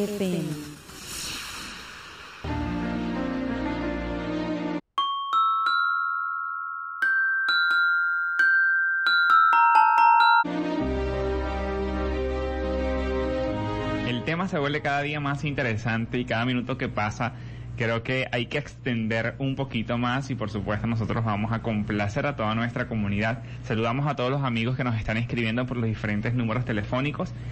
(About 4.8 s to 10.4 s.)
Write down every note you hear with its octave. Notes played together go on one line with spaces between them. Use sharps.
C#6
E6
F6
G6
F6
F6
G6
F6
E6
A#5
A5
A#5
F6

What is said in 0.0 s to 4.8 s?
FM.